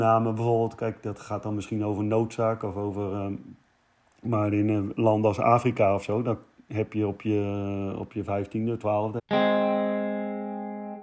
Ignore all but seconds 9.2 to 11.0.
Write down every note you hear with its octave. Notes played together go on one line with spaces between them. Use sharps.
G#3 C4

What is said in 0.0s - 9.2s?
name bijvoorbeeld, kijk, dat gaat dan misschien over noodzaak of over. um, maar in een land als Afrika of zo, dan heb je op je, op je 15e, 12e